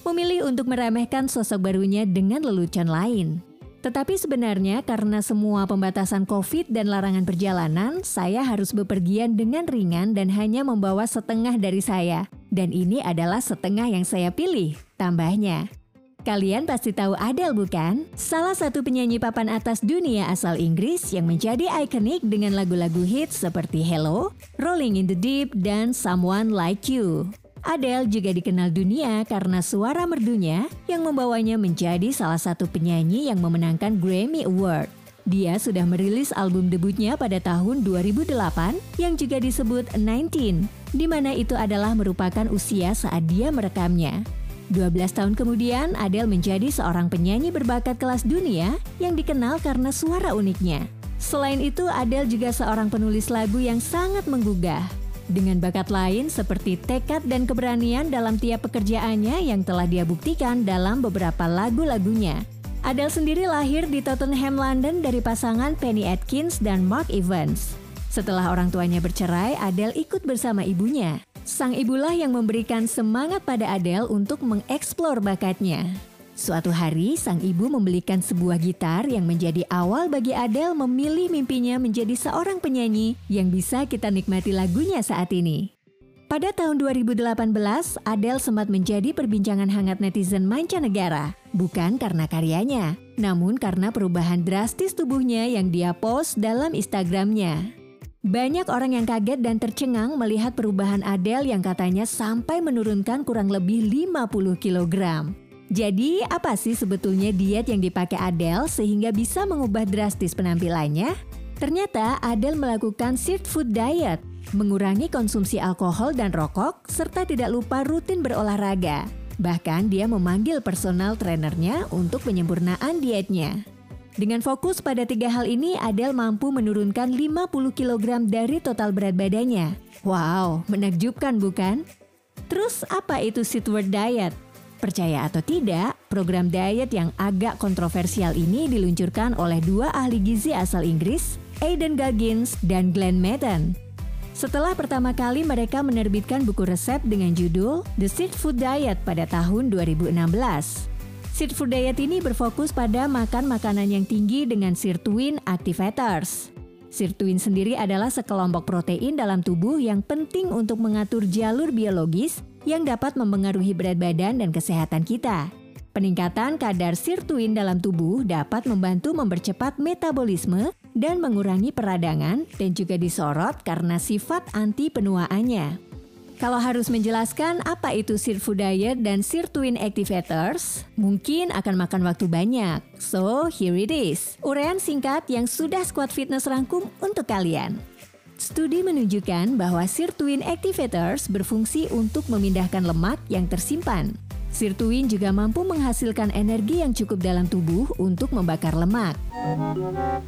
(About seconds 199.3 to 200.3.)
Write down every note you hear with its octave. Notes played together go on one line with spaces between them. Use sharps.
G2 B3 A#5
D3 D#3
G#3 C4 D#4
F#3 F#4
D#2 C4 C#4 G4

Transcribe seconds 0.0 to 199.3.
memilih untuk meremehkan sosok barunya dengan lelucon lain. Tetapi sebenarnya karena semua pembatasan COVID dan larangan perjalanan, saya harus bepergian dengan ringan dan hanya membawa setengah dari saya. Dan ini adalah setengah yang saya pilih, tambahnya. Kalian pasti tahu Adele bukan? Salah satu penyanyi papan atas dunia asal Inggris yang menjadi ikonik dengan lagu-lagu hits seperti Hello, Rolling in the Deep, dan Someone Like You. Adele juga dikenal dunia karena suara merdunya yang membawanya menjadi salah satu penyanyi yang memenangkan Grammy Award. Dia sudah merilis album debutnya pada tahun 2008 yang juga disebut 19, di mana itu adalah merupakan usia saat dia merekamnya. 12 tahun kemudian, Adele menjadi seorang penyanyi berbakat kelas dunia yang dikenal karena suara uniknya. Selain itu, Adele juga seorang penulis lagu yang sangat menggugah. Dengan bakat lain seperti tekad dan keberanian dalam tiap pekerjaannya yang telah dia buktikan dalam beberapa lagu-lagunya. Adele sendiri lahir di Tottenham, London dari pasangan Penny Atkins dan Mark Evans. Setelah orang tuanya bercerai, Adele ikut bersama ibunya. Sang ibulah yang memberikan semangat pada Adele untuk mengeksplor bakatnya. Suatu hari, sang ibu membelikan sebuah gitar yang menjadi awal bagi Adele memilih mimpinya menjadi seorang penyanyi yang bisa kita nikmati lagunya saat ini. Pada tahun 2018, Adele sempat menjadi perbincangan hangat netizen mancanegara, bukan karena karyanya, namun karena perubahan drastis tubuhnya yang dia post dalam Instagramnya. Banyak orang yang kaget dan tercengang melihat perubahan Adele yang katanya sampai menurunkan kurang lebih 50 kg. Jadi, apa sih sebetulnya diet yang dipakai Adele sehingga bisa mengubah drastis penampilannya? Ternyata Adele melakukan street food diet, mengurangi konsumsi alkohol dan rokok, serta tidak lupa rutin berolahraga. Bahkan dia memanggil personal trainernya untuk penyempurnaan dietnya. Dengan fokus pada tiga hal ini, Adele mampu menurunkan 50 kg dari total berat badannya. Wow, menakjubkan bukan? Terus apa itu Sitward Diet? Percaya atau tidak, program diet yang agak kontroversial ini diluncurkan oleh dua ahli gizi asal Inggris, Aidan Goggins dan Glenn Madden. Setelah pertama kali mereka menerbitkan buku resep dengan judul The Street Food Diet pada tahun 2016. Street food diet ini berfokus pada makan makanan yang tinggi dengan sirtuin activators. Sirtuin sendiri adalah sekelompok protein dalam tubuh yang penting untuk mengatur jalur biologis yang dapat mempengaruhi berat badan dan kesehatan kita. Peningkatan kadar sirtuin dalam tubuh dapat membantu mempercepat metabolisme dan mengurangi peradangan dan juga disorot karena sifat anti penuaannya. Kalau harus menjelaskan apa itu Food Diet dan Sirtuin Activators, mungkin akan makan waktu banyak. So, here it is. Urean singkat yang sudah Squad Fitness rangkum untuk kalian. Studi menunjukkan bahwa Sirtuin Activators berfungsi untuk memindahkan lemak yang tersimpan. Sirtuin juga mampu menghasilkan energi yang cukup dalam tubuh untuk membakar lemak.